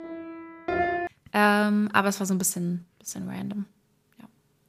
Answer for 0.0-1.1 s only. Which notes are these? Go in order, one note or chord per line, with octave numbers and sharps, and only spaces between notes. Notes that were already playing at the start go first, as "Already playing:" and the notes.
Already playing: E4
F4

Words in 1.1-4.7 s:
ähm, aber es war so ein bisschen, bisschen random. Ja.